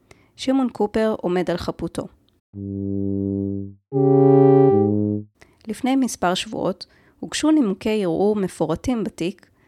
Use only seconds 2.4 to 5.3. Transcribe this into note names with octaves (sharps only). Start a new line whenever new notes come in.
G2
C#3 G4
G#2